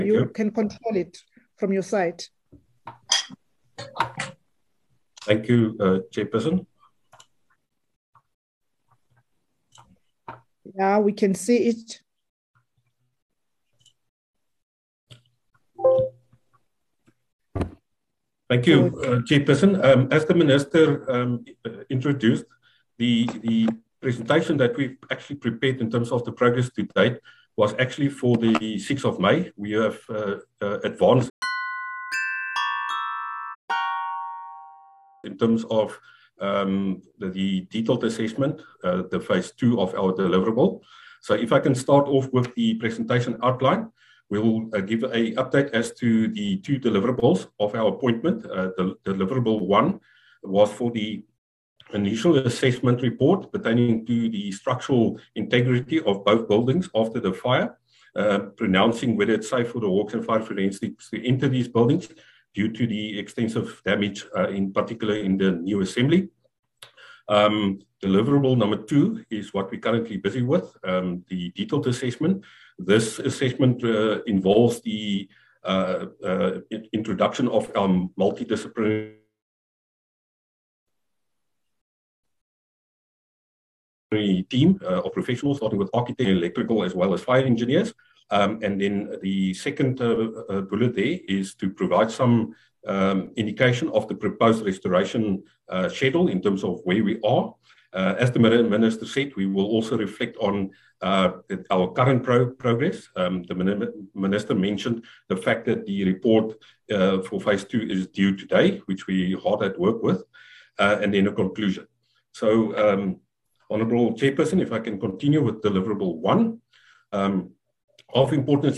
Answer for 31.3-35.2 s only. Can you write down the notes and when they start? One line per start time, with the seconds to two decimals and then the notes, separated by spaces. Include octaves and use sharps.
31.42 C6 F#6 B6
32.12 G6 A6 D7 E7
32.56 A#5 B5 C#6 D6 A6
32.89 D6 E6
33.70 G5 A#5 C#6 F6 F#6